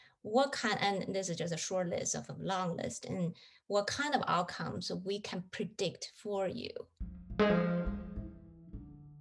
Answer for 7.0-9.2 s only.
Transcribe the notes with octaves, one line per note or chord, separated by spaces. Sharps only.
F3
F3
G#3
F3
G#3
E3
D3